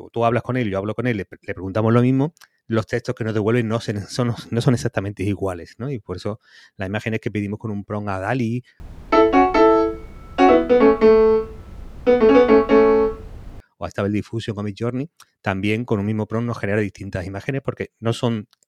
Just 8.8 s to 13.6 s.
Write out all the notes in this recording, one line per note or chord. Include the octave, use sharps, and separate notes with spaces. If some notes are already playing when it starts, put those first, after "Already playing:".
E4 A4
C#4 F#4
E4 A4
C#4 F#4
B3 E4
B3
A3 C#4
A3
B3
A3
C#4
B3
A3 C#4
A3 C#4